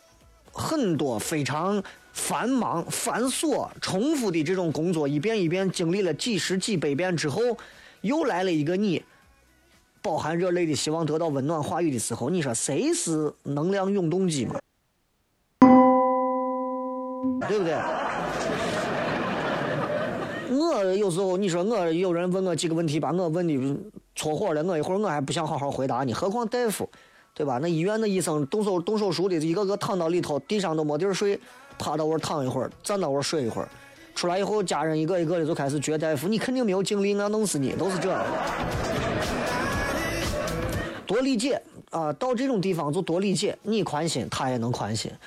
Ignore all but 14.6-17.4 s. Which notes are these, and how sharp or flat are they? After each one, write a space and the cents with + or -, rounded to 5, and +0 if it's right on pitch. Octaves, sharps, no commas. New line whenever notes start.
C4 -20 B5 +20